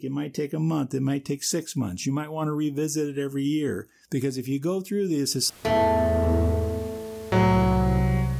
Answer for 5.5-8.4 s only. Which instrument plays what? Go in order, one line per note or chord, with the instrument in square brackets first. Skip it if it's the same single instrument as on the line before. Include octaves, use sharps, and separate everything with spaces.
[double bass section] E2 G#2 [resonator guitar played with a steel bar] A3
[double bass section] C2 [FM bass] A2 [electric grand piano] F#3